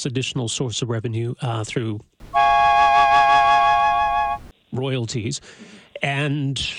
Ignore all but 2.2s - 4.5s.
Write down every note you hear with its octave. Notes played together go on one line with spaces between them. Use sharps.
F5 G#5 C#6